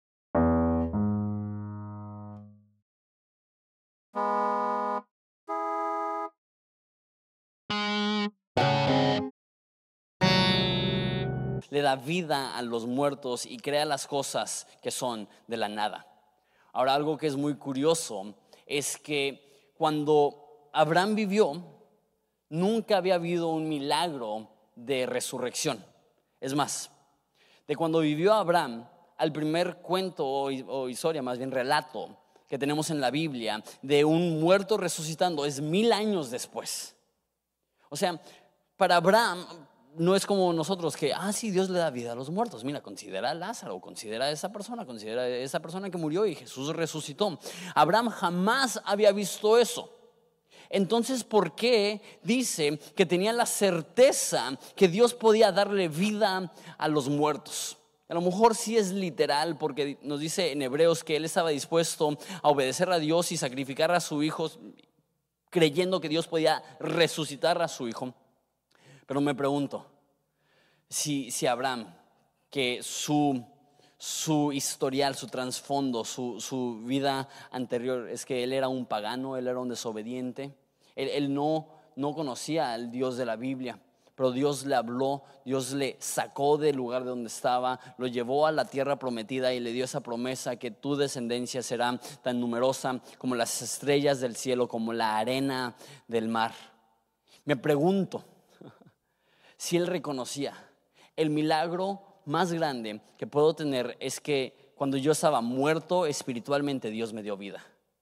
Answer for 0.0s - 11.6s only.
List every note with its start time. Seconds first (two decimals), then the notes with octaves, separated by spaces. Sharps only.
0.35 E2
0.93 G#2
4.15 G#3 B3
5.49 E4 G#4
7.70 G#3
8.57 A2 C#3 F#5
8.87 G2 C4 G#4 D#5
10.21 D#1 C2 F#3 A3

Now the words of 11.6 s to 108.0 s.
le da vida a los muertos y crea las cosas que son de la nada. Ahora, algo que es muy curioso es que cuando Abraham vivió, nunca había habido un milagro de resurrección. Es más, de cuando vivió Abraham, al primer cuento o, historia, más bien relato que tenemos en la Biblia de un muerto resucitando es mil años después. O sea, para Abraham no es como nosotros que, ah, sí, Dios le da vida a los muertos. Mira, considera a Lázaro, considera a esa persona, considera a esa persona que murió y Jesús resucitó. Abraham jamás había visto eso. Entonces, ¿por qué dice que tenía la certeza que Dios podía darle vida a los muertos? A lo mejor sí es literal porque nos dice en Hebreos que él estaba dispuesto a obedecer a Dios y sacrificar a su hijo creyendo que Dios podía resucitar a su hijo. Pero me pregunto, si, si Abraham, que su, su historial, su trasfondo, su, su, vida anterior es que él era un pagano, él era un desobediente, él, él no, no conocía al Dios de la Biblia pero Dios le habló, Dios le sacó del lugar de donde estaba, lo llevó a la tierra prometida y le dio esa promesa que tu descendencia será tan numerosa como las estrellas del cielo, como la arena del mar. Me pregunto, si él reconocía, el milagro más grande que puedo tener es que cuando yo estaba muerto espiritualmente, Dios me dio vida.